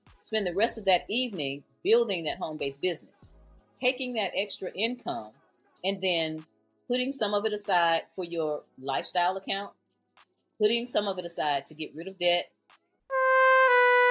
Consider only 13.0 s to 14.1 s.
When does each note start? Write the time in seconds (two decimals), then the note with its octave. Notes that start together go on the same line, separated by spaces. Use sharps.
13.12 C5
13.68 B4